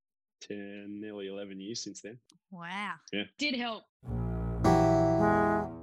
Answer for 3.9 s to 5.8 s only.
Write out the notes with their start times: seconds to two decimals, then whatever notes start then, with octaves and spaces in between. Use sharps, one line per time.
4.04 A#1
4.65 E3 F#3 E4 G4
5.18 E2 G#3